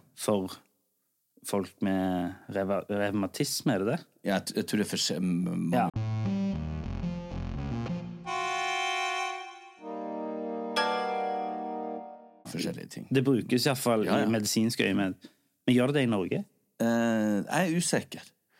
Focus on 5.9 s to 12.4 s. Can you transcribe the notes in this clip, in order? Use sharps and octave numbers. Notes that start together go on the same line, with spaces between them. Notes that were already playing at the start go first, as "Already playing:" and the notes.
A2
G3
D#2
F1
F3
F1
C#2
A#2
F3
F4 F#4 G5
G3 A#3 D#4
F#4 B4 D5 F5 A5 G#6